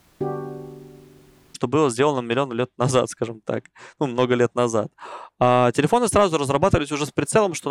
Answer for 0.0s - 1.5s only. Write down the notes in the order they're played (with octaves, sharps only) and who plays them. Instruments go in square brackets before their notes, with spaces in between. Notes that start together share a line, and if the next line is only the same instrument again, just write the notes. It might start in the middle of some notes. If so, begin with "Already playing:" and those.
[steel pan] D3 B3 D4 F#4 G4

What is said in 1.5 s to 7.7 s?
что было сделано миллион лет назад, скажем так, ну, много лет назад. А телефоны сразу разрабатывались уже с прицелом, что